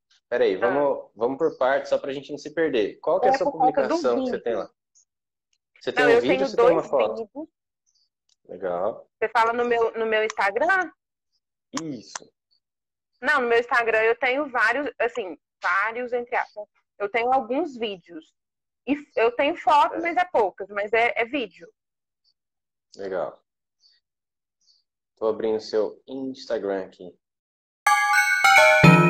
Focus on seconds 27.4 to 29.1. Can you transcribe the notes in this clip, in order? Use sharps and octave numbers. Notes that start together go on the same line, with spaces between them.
G#5 D6 G#6 C7 C#7
F#6 G6 C#7
G5 E6 F6 C#7
D#5 A5 F#6 C#7 D7
D#3 F3 F4 D#7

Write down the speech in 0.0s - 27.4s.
Peraí, vamos, ah. vamos por partes, só pra gente não se perder. Qual que é, é a sua publicação que você tem lá? Você tem não, um vídeo ou você tem uma foto? Vídeos. Legal. Você fala no meu, no meu Instagram? Isso. Não, no meu Instagram eu tenho vários, assim, vários entre aspas. Eu tenho alguns vídeos. E eu tenho foto, é. mas é poucas, mas é, é vídeo. Legal. Tô abrindo seu Instagram aqui.